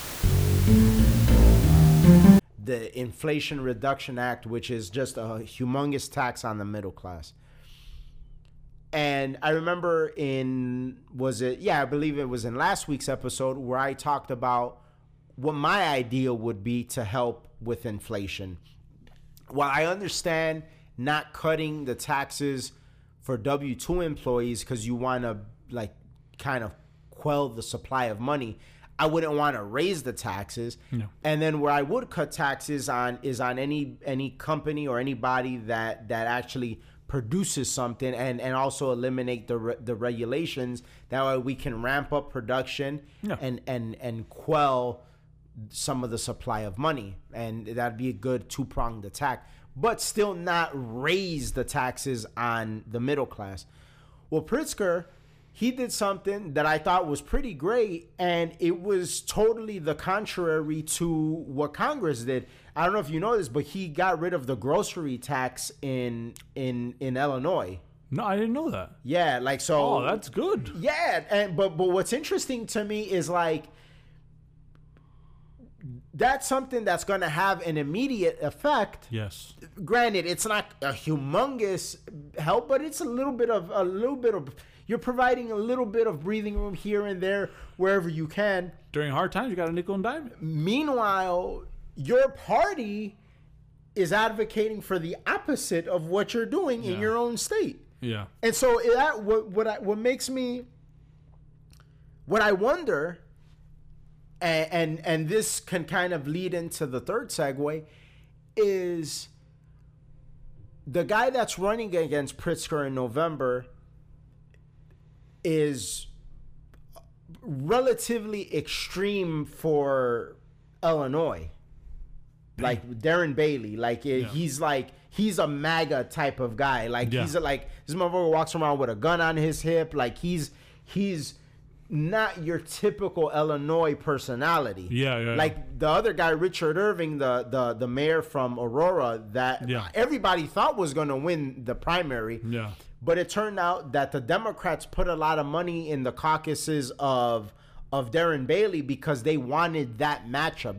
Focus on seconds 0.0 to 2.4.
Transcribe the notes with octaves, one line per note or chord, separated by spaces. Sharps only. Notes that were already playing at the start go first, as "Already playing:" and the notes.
F#1
A2
A#1
A1
D#2
F3
G3